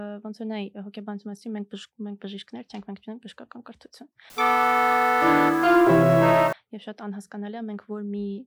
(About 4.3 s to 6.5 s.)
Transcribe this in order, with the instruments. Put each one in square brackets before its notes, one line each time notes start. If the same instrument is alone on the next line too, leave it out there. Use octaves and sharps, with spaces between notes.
[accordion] B3 A4 [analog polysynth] D6
[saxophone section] D#3 D4 [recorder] E4
[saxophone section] F4
[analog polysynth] C3 E3 [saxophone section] C#5 E5
[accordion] A3 D#4